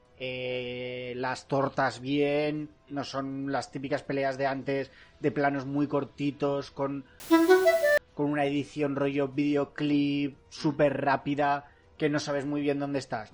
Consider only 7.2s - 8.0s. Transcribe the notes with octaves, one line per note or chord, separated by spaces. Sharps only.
E4
F#4
E5
D5